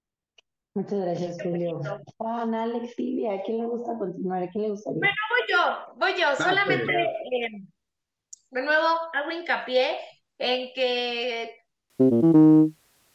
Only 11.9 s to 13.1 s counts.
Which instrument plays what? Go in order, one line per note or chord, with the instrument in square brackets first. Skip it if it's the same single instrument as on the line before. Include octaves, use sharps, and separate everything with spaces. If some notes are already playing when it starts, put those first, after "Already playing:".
[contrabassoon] C3
A#2
E3
D#3